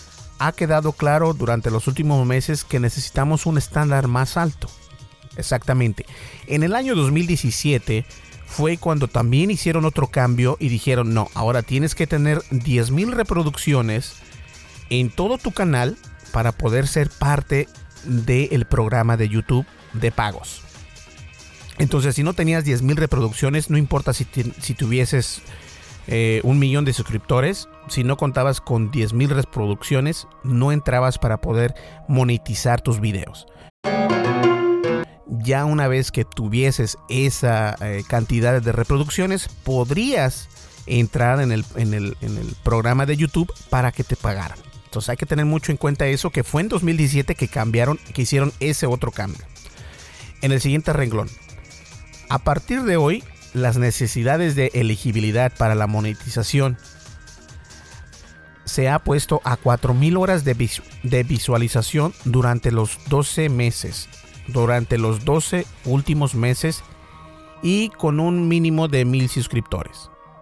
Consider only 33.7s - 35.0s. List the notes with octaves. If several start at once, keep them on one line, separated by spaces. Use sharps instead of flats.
D2 G3 G#3
F#3 F4
B2 F#3
F4
D#2 E3